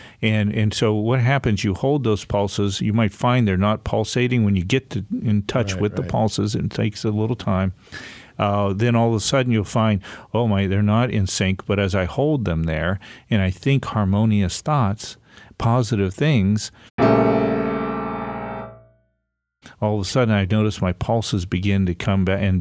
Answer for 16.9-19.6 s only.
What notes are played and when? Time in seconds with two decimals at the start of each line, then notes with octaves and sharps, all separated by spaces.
16.98 A#1 A#2 C#3 G3 A3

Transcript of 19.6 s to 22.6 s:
all of a sudden I notice my pulses begin to come back and